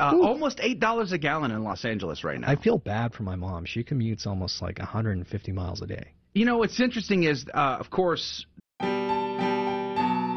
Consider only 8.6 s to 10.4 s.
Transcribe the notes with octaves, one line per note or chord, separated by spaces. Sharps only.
B2 G3 G5
A5
B2 G3 G5
G5
B2 F#3 A5